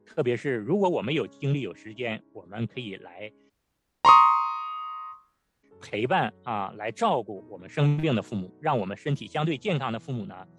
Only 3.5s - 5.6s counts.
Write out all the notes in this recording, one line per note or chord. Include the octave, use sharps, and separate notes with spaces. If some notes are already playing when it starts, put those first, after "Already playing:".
A#5 C6 C#6 D#6